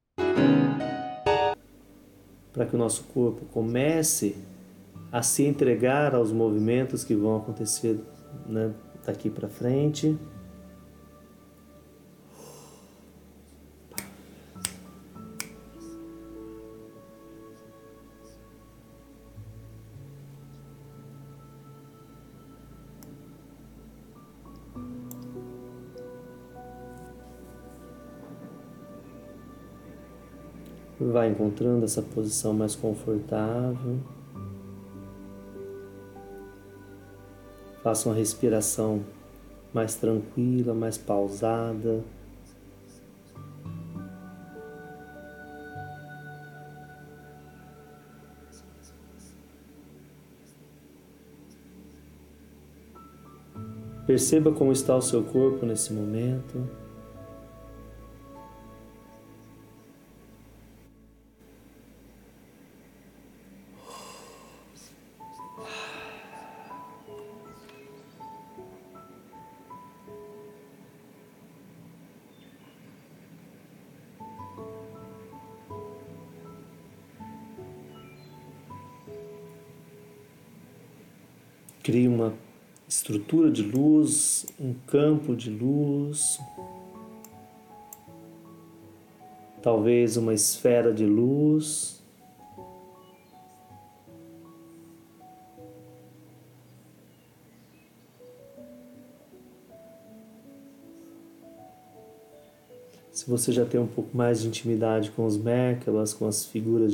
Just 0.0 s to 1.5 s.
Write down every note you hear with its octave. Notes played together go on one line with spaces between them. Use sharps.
D4 E4 F#4 G#4
C3 D#3 G#3 B3 C#4
D#5 F#5
G#4 D5 F#5 A5 A#5